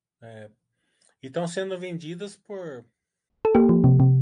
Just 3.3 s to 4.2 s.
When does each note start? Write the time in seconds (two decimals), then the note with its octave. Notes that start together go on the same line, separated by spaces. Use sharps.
3.45 A4
3.55 A#3 G4
3.69 F3
3.84 C3
4.00 C3